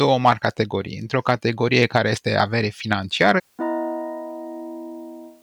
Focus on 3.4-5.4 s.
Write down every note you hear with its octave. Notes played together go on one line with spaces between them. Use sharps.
B3 E4 D#5 A#5